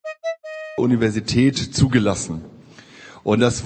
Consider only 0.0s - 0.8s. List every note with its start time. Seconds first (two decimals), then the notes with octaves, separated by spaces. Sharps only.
0.04 D#5
0.23 E5
0.43 D#5